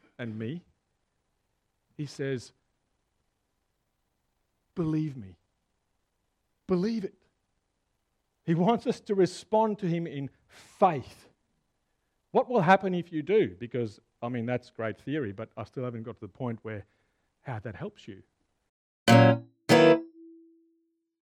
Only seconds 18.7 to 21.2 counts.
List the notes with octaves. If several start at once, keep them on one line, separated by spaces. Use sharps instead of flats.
A#2 F#3 C#4
D#3 F#3 A#3 E4 B4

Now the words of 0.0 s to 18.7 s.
and me? He says, Believe me. Believe it. He wants us to respond to him in faith. What will happen if you do? Because I mean, that's great theory, but I still haven't got to the point where how that helps you.